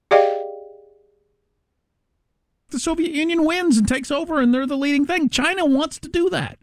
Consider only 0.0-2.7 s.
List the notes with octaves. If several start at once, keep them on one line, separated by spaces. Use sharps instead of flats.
G4 G#4 D5 D#5 F5 G5